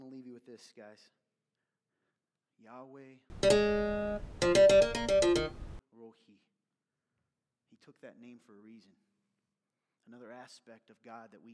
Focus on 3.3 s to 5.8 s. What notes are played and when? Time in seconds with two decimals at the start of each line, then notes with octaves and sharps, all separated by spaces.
3.43 G3
3.50 G#3
4.42 F3
4.55 G3
4.69 G3
4.82 A#3
4.95 A#3
5.08 G3
5.22 F3
5.35 D#3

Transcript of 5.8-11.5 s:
Rohi. He took that name for a reason. Another aspect of God that we